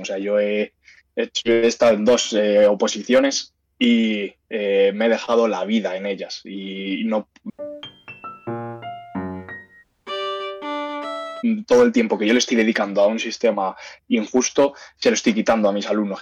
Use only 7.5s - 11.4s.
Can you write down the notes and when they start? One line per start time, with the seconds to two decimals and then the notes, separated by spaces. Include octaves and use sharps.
7.59 D4
7.83 G7
8.08 E7
8.24 E6
8.47 A#2
8.82 F5
9.15 F#2
9.49 A#6
10.07 G4 D5
10.61 D4
11.02 E5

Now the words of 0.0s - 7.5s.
O sea, yo he, he estado en dos eh, oposiciones y eh, me he dejado la vida en ellas. Y no